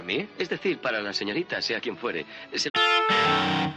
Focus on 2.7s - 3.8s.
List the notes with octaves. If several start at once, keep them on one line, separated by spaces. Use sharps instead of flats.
F4 A4
G3 A#3
F#2 D#3